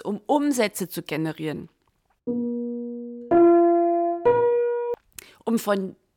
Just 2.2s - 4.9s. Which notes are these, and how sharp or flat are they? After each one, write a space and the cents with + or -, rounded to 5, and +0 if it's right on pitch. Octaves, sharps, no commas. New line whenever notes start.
A#3 +45
F4 -35
A#4 +45